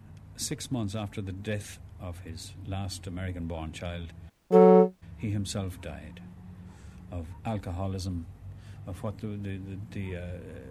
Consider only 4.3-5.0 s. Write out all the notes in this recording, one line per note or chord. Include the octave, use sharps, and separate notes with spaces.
F#3 A4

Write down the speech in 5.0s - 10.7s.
he himself died of alcoholism, of what the the the, the, uh,